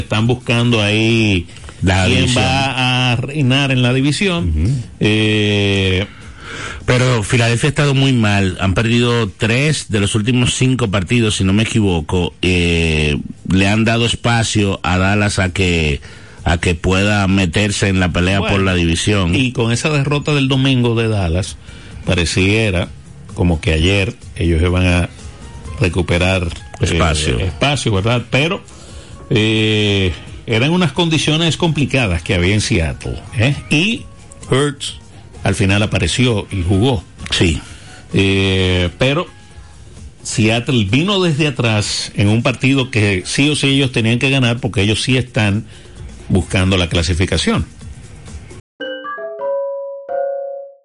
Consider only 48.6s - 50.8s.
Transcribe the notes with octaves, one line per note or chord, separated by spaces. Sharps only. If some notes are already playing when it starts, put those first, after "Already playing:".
D4 A#4 C5 G6 F#7
D6 G#6
G#4 E5
C#5 B5
C5 C#5 F5